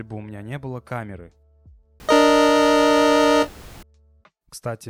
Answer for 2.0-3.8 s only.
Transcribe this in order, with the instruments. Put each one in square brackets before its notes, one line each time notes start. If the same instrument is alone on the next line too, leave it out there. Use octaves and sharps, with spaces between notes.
[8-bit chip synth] D4 A#4 D#5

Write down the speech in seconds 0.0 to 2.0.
бы у меня не было камеры.